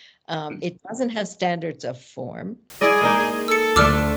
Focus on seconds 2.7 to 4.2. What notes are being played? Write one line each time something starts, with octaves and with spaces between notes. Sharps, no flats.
E4 G#4 D5 D#5
G#3 A#3 D#4
A4 E6 C#7
D2 D3 A3 D4 F4 D6 E6 F6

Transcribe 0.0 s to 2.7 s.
Um, mm. it doesn't have standards of form.